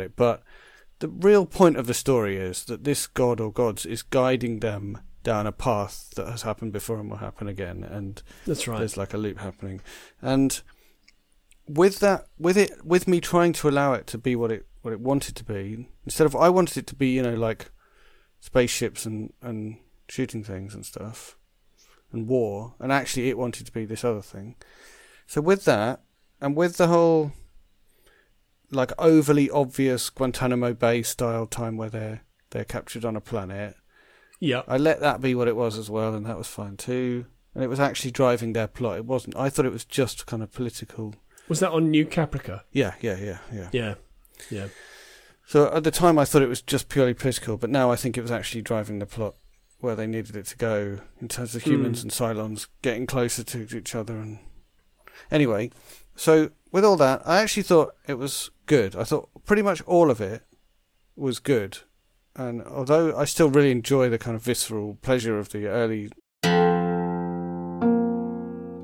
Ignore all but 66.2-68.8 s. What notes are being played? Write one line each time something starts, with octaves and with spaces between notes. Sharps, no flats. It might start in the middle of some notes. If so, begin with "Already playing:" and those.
F2 F3 B5
A#3